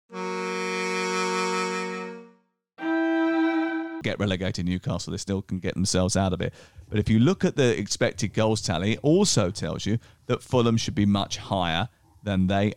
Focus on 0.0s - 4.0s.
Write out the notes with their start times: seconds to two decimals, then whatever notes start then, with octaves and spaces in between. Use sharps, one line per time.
0.12 F#3 A#3
2.79 E4 G5